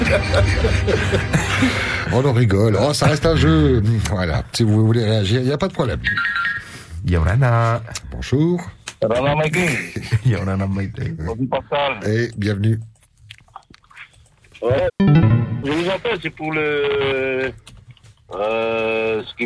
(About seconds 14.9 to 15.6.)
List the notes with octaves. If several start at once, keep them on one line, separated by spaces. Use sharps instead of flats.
G3
D3
E3
A2
A#2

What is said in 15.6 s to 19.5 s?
je vous appelle, c'est pour le euh, ce qui